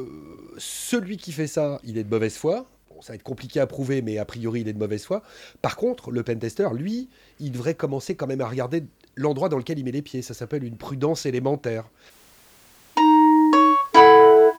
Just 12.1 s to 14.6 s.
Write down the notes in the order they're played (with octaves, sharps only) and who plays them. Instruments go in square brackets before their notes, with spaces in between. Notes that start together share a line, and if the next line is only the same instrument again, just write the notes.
[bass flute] D#4 [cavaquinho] A#5
[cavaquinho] C#5
[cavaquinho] E4 F#5 B5 [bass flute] A4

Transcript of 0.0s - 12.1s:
celui qui fait ça, il est de mauvaise foi. Ça va être compliqué à prouver, mais a priori, il est de mauvaise foi. Par contre, le pentester, lui, il devrait commencer quand même à regarder l'endroit dans lequel il met les pieds. Ça s'appelle une prudence élémentaire,